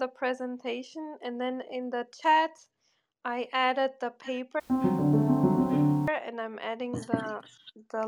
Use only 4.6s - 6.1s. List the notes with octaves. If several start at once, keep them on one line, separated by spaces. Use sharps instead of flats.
C4
F#3
D3
A3
C4
F#3
C4
D3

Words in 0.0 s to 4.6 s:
the presentation and then in the chat I added the paper